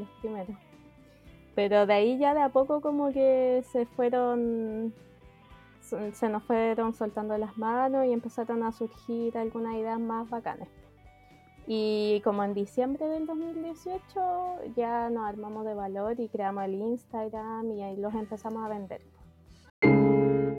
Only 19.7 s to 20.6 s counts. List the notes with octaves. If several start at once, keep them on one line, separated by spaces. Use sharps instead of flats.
C#2 C#3 A3 G#4 A4 C7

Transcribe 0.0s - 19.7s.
los primeros. Pero de ahí ya de a poco como que se fueron, se nos fueron soltando las manos y empezaron a surgir algunas ideas más bacanas. Y como en diciembre del 2018 ya nos armamos de valor y creamos el Instagram y ahí los empezamos a vender.